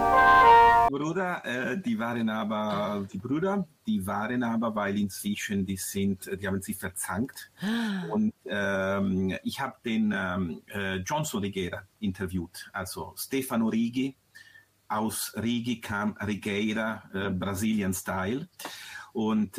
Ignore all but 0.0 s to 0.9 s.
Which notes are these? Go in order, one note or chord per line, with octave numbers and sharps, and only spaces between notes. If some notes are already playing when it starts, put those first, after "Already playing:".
Already playing: A#3 D4 G4
C5
A#3 F4 A#4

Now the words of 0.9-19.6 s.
Brüder, äh, die waren aber die Brüder, die waren aber, weil inzwischen die sind, die haben sich verzankt. Und ähm, ich habe den ähm, äh, Johnson Righeira interviewt, also Stefano Rigi. Aus Rigi kam Righeira, äh, Brazilian Style. Und